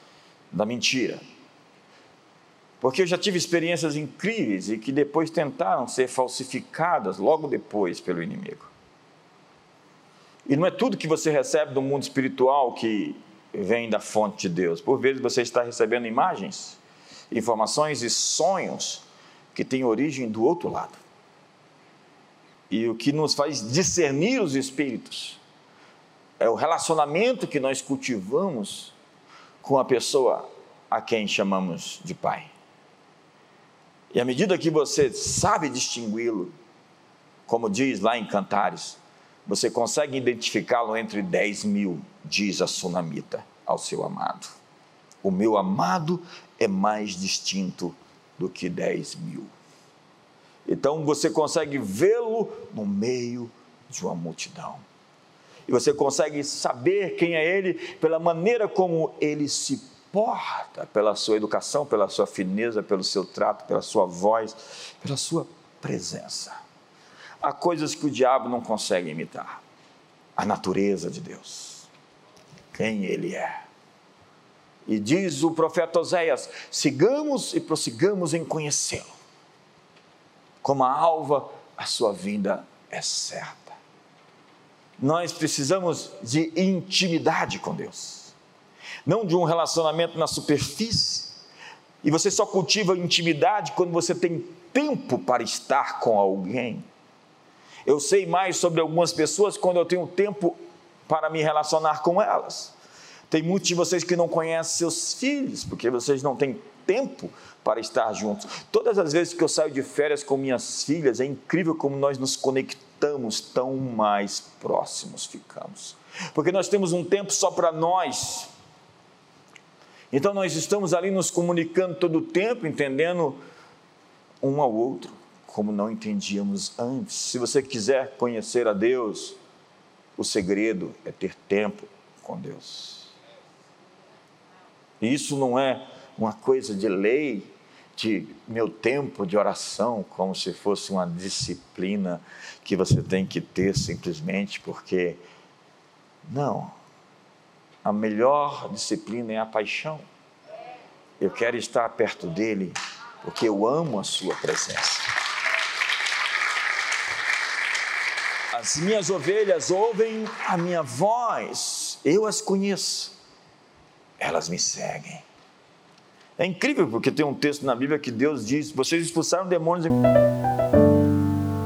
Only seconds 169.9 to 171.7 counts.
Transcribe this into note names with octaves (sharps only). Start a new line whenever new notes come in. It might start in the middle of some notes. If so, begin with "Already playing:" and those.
Already playing: B2 B3
E5
D5
G5
E5
G2 D3 A3 D5